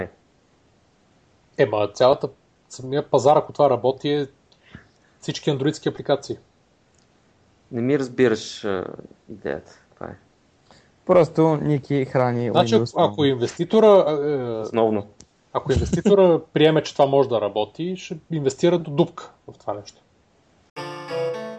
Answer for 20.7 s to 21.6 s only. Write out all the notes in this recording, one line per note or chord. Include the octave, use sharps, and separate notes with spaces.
D3 F3 D4
C#3 E3 C#4
A3